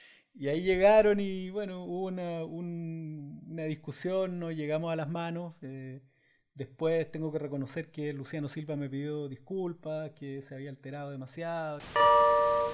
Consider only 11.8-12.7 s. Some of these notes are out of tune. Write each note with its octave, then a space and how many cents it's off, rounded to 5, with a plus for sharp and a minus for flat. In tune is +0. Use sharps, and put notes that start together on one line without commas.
A#4 +0 D5 +0 A#5 +40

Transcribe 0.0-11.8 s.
Y ahí llegaron y bueno, hubo una, una discusión, no llegamos a las manos. Eh, después tengo que reconocer que Luciano Silva me pidió disculpas, que se había alterado demasiado